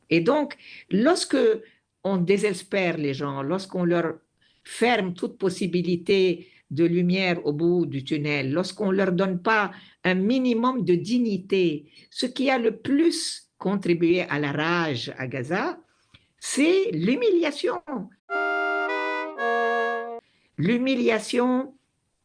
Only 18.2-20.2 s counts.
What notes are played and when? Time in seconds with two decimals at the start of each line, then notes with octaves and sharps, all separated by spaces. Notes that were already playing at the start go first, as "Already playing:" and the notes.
18.30 D#4 G4 F5
18.89 B4
19.38 A#3 C#5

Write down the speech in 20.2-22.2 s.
L'humiliation,